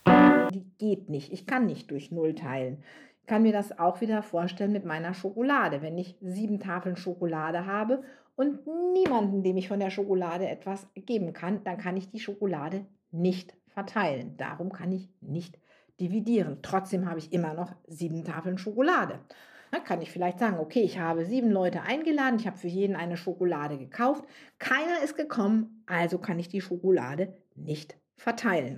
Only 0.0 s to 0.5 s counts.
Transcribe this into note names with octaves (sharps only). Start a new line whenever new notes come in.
F#3 B3 D4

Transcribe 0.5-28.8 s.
die geht nicht. Ich kann nicht durch Null teilen. Ich kann mir das auch wieder vorstellen mit meiner Schokolade. Wenn ich sieben Tafeln Schokolade habe und niemanden, dem ich von der Schokolade etwas geben kann, dann kann ich die Schokolade nicht verteilen. Darum kann ich nicht dividieren. Trotzdem habe ich immer noch sieben Tafeln Schokolade. Da kann ich vielleicht sagen, okay, ich habe sieben Leute eingeladen, ich habe für jeden eine Schokolade gekauft, keiner ist gekommen, also kann ich die Schokolade nicht verteilen